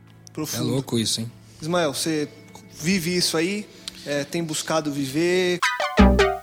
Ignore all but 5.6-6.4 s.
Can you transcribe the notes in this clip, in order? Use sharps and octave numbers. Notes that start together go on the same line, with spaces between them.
B5 D#6 F#6 G6 A6 B6
D5 F#5 C6
B1 G3 G#4 D5
G4 D#5 F5 F#5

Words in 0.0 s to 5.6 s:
Profundo. É louco isso, hein? Ismael, você vive isso aí? É, tem buscado viver?